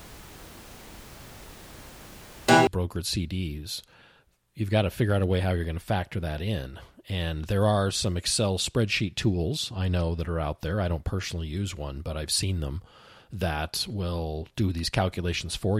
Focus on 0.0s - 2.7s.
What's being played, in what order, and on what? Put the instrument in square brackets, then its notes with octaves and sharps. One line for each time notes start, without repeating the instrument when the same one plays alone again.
[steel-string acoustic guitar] C3 [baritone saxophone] E3 [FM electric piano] B3 G4 B4